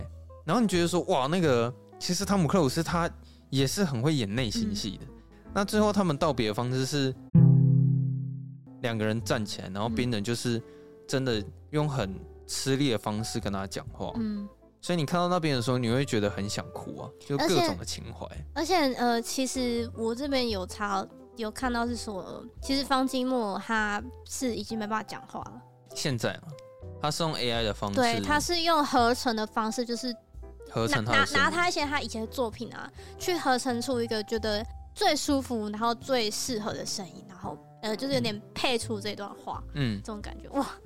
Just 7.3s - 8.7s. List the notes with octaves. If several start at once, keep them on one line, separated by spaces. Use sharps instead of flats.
C3 E3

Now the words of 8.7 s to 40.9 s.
两个人站起来，然后冰人就是真的用很吃力的方式跟他讲话。嗯。所以你看到那边的时候，你会觉得很想哭啊，就各种的情怀。而且呃，其实我这边有查有看到是说，其实方金墨他是已经没办法讲话了。现在啊，他是用 AI 的方式，对，他是用合成的方式，就是 合成拿拿他一些他以前的作品啊，去合成出一个觉得最舒服，然后最适合的声音，然后呃，就是有点配出这段话，嗯，这种感觉哇，